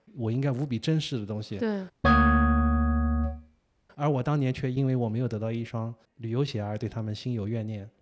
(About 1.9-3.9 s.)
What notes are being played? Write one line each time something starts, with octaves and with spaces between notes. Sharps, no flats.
D2 A#3 C#5 F#5 D#6 G#6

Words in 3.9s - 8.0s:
而我当年却因为我没有得到一双旅游鞋而对他们心有怨念。